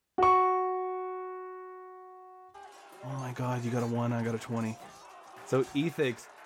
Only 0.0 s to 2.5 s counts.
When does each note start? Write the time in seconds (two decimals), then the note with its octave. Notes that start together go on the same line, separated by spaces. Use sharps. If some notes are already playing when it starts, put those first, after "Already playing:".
0.18 F#4 C#6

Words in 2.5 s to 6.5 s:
Oh my god, you got a 1, I got a 20. So Ethix